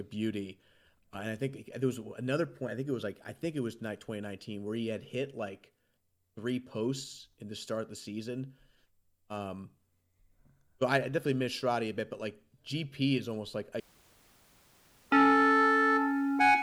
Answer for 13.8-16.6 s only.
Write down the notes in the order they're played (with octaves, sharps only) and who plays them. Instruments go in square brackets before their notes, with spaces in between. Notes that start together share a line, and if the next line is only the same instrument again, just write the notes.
[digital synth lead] C#4 [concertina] A4
[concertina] F#5 G#5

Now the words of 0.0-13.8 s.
beauty. Uh, and I think there was another point. I think it was like I think it was night 2019 where he had hit like three posts in the start of the season. Um, so I definitely miss Shradi a bit, but like GP is almost like a